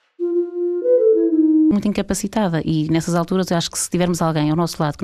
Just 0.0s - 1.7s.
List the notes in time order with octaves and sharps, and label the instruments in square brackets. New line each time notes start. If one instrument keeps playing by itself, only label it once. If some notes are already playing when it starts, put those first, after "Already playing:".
[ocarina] F4
F4
B4
A4
E4
D#4